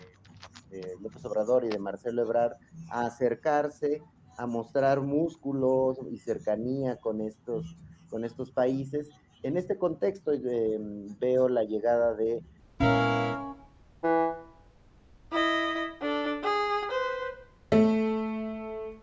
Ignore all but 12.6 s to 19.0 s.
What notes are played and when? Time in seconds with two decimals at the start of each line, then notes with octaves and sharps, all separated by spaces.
12.80 A#2 G#3 B3 C#4 E4 A#4 F5
14.03 E3
15.32 E4 D#5
16.01 D4 A4
16.44 G#4
16.90 B4 C5
17.72 A3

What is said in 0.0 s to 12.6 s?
de López Obrador y de Marcelo Ebrard a acercarse a mostrar músculos y cercanía con estos, con estos países. En este contexto veo la llegada de